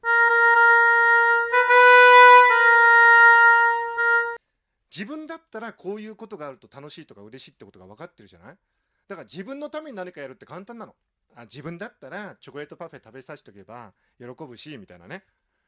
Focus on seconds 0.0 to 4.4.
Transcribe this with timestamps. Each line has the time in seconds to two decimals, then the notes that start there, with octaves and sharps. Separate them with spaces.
0.05 A#4
0.29 A#4
0.55 A#4
1.53 B4
1.69 B4
2.51 A#4
3.98 A#4